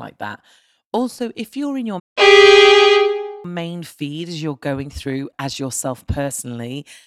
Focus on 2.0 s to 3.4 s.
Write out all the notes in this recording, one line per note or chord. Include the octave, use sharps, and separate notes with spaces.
G4 G#4